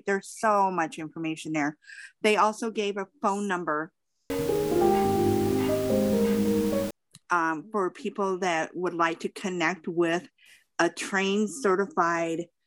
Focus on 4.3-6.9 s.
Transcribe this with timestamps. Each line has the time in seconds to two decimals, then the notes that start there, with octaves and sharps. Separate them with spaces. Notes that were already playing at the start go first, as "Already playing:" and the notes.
Already playing: C#4 A#4
4.38 D#3
4.49 G#4
4.59 A#3
4.71 F4
4.81 G#3 G4
5.04 G#1
5.14 F4
5.25 G#1
5.46 C4 G4
5.68 C4 D#5
5.90 G#3 C5
6.12 G3 A#4
6.34 G#2
6.45 A#4
6.55 A#3
6.72 C#5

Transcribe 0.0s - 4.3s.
There's so much information there. They also gave a phone number